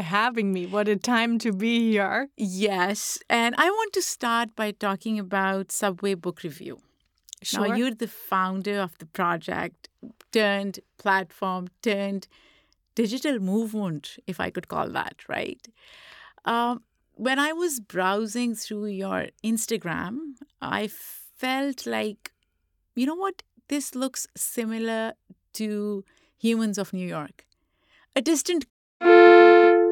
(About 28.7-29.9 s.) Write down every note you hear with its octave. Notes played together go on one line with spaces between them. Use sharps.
F4 A4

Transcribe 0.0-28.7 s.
having me. What a time to be here. Yes. And I want to start by talking about Subway Book Review. Sure. Now, you're the founder of the project, turned platform, turned digital movement, if I could call that, right? Um, when I was browsing through your Instagram, I felt like, you know what? This looks similar to Humans of New York, a distant